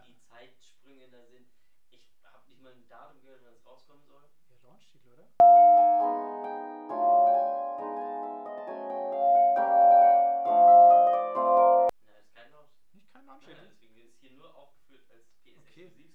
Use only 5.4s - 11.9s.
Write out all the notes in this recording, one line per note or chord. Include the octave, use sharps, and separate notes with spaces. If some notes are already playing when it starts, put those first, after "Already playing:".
Already playing: A#3 D#4 E5
F#5
G#5
G#3 B3 D#4 G#5
G5
F#3 A3 D4 F4 G#5
G5
G#5
G#3 B3 D#4 A#5
G#5 A5
E5
D#5
A5
F#3 A3 C#4 G#5
G5
F5
F#5
G3 A#3 C#4 G5
G5
F#5
F3 A3 D4 F5
E5
D#5
D#5
D5
A3 C4 F4 C5
A#4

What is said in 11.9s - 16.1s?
Na, das ist kein Launch. Nicht kein Nein, Launch-Titel. deswegen ist hier nur aufgeführt als PS Okay.